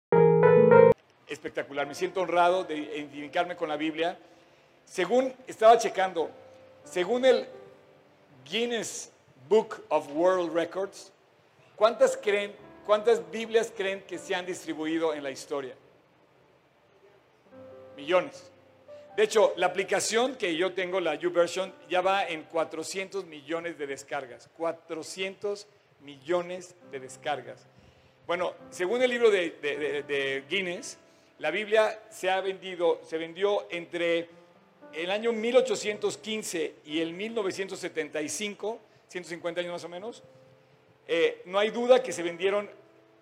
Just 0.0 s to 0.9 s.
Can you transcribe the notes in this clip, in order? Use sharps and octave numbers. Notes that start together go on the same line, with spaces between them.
E3 G#4 A#4
A4 B4
A3
A#4 C5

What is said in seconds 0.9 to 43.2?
espectacular. Me siento honrado de identificarme con la Biblia. Según estaba checando, según el Guinness Book of World Records, ¿Cuántas creen, cuántas Biblias creen que se han distribuido en la historia? Millones. De hecho, la aplicación que yo tengo, la YouVersion, ya va en 400 millones de descargas. 400 millones de descargas. Bueno, según el libro de, Guinness, la Biblia se ha vendido, se vendió entre el año 1815 y el 1975, 150 años más o menos, eh, no hay duda que se vendieron